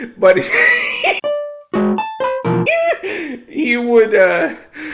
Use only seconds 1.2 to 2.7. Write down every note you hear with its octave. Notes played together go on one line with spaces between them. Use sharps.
D5
G#3 F#4
A5
C5 B5
B2 E3 F3 A#4